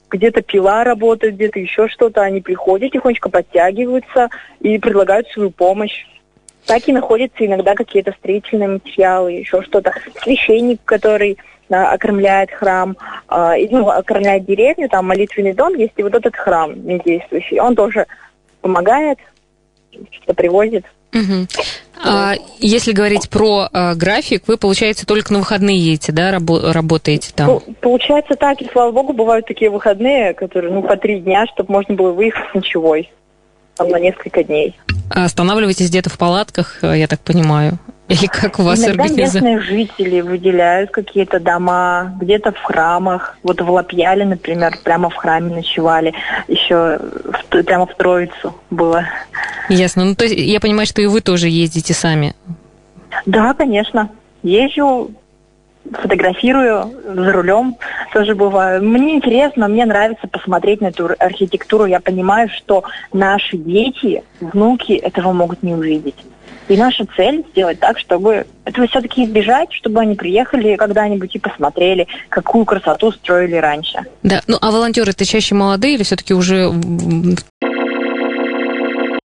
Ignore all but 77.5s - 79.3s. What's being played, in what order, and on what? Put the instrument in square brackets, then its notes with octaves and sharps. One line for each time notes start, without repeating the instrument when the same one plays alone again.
[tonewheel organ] B3 C#4 F4 A#4 C5 E5